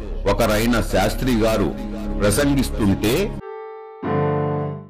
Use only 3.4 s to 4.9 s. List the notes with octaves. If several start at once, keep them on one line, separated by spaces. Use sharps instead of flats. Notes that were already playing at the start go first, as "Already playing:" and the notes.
Already playing: G4 A4
G2 D3 F3 A3